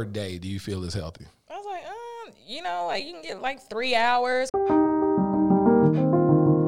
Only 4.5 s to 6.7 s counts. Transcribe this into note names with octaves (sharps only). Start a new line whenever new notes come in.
G4
D#4
G4
G4
G3
D#4
G3
A#3
D#3
C4
F4
D#3
D#3